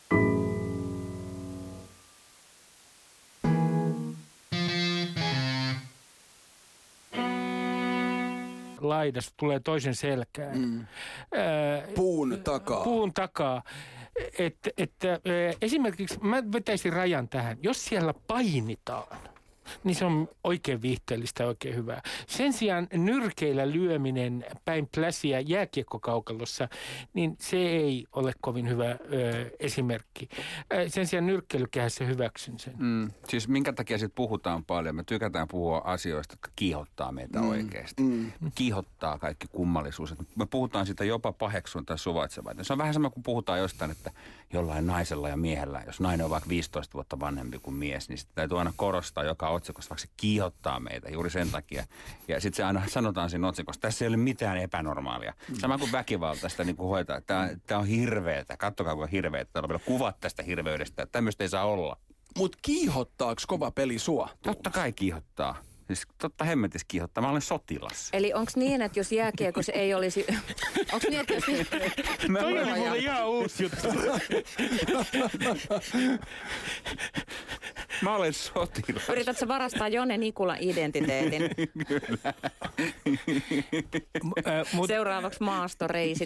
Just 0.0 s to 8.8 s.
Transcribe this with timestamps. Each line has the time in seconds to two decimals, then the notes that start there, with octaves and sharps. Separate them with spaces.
0.11 A1 F#2 G#4 B5 D6 B6
3.44 D#3 E3 A#3 G#4 B4
4.52 F3
4.68 F3
5.17 E3 G#4
5.32 C3
7.13 F#3 B3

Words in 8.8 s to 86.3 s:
laidasta, tulee toisen selkään. Mm. Ää, puun takaa. Puun takaa. Että, että esimerkiksi mä vetäisin rajan tähän, jos siellä painitaan– niin se on oikein viihteellistä ja oikein hyvää. Sen sijaan nyrkeillä lyöminen päin pläsiä jääkiekkokaukalossa, niin se ei ole kovin hyvä ö, esimerkki. Sen sijaan nyrkkeilykehässä hyväksyn sen. Mm, siis minkä takia sitten puhutaan paljon? Me tykätään puhua asioista, jotka kiihottaa meitä mm, oikeasti. Mm. Kiihottaa kaikki kummallisuudet. Me puhutaan siitä jopa paheksun tai suvaitsevainen. Se on vähän sama kuin puhutaan jostain, että jollain naisella ja miehellä, jos nainen on vaikka 15 vuotta vanhempi kuin mies, niin sitä täytyy aina korostaa joka otsikossa, vaikka se kiihottaa meitä juuri sen takia. Ja sitten se aina sanotaan siinä otsikossa, tässä ei ole mitään epänormaalia. Sama kuin väkivaltaista niin kuin hoitaa. Tämä, tämä on hirveetä. Kattokaa kuinka hirveetä. Täällä on vielä kuvat tästä hirveydestä. Tämmöistä ei saa olla. Mutta kiihottaako kova peli sua? Totta kai kiihottaa. Siis totta hemmetis kiihottaa. Mä olen sotilas. Eli onko niin, että jos jääkiekossa ei olisi... onko niin, että jos... Mä Toi on mulle ihan uusi juttu. Mä olen sotilas. Yritätkö varastaa Jonne Nikulan identiteetin? Kyllä. Seuraavaksi maastoreisi,